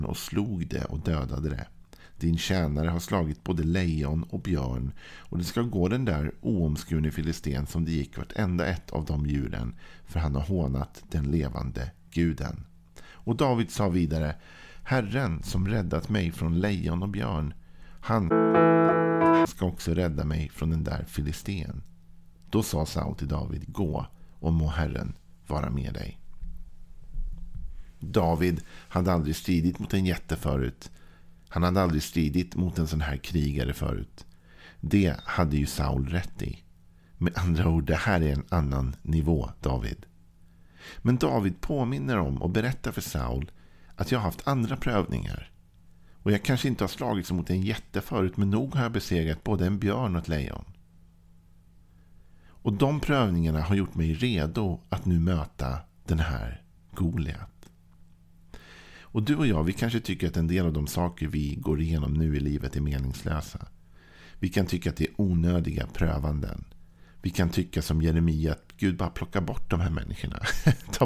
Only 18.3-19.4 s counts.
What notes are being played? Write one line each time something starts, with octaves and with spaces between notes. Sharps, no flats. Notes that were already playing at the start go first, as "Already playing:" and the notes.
Already playing: E3 A3
E3
E3
E4